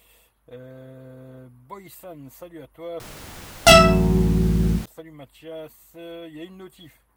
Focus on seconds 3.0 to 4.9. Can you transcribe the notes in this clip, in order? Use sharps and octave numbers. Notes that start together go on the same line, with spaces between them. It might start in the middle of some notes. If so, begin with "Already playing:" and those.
A1 F#2 E5 E7